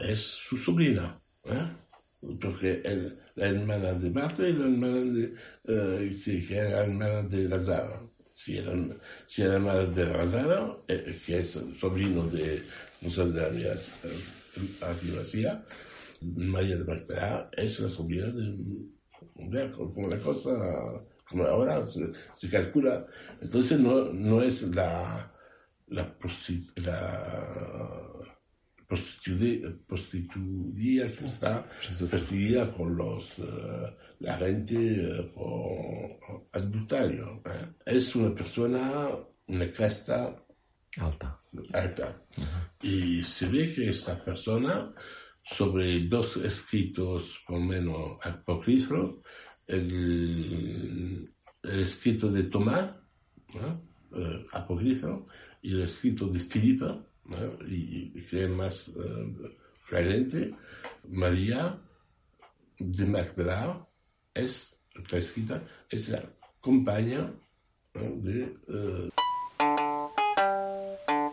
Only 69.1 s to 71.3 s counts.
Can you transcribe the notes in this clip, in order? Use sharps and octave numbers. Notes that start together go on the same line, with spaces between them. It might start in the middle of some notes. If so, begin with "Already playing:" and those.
B5
D3
D3
G#4
G3
D3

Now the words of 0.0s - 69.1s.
es su sobrina, ¿eh? porque el, la hermana de Marta y la hermana de, que, que era hermana de Lázaro. Si era, si era hermana de Lázaro, que es sobrino de, sé, de la aquí vacía, María de Magdalena es la sobrina de Humberto, como la cosa, como ahora se, calcula. Entonces no, no es la, la, la prostituía que está perseguida por los, uh, la gente uh. ¿eh? Es una persona, una casta Alta. Alta. Y se ve que esta persona, sobre dos escritos por menos apócrifos, el, escrito de Tomás, eh, apócrifo, y el escrito de Filipe, ¿no? y, y que es más eh, María de Magdala es, está escrita, es la compañera ¿no? de, eh,